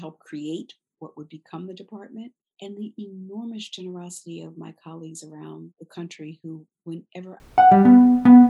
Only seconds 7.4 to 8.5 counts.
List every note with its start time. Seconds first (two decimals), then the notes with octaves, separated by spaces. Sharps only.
7.58 F#5
7.71 G3
7.85 B3
8.25 B3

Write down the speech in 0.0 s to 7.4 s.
help create what would become the department and the enormous generosity of my colleagues around the country who, whenever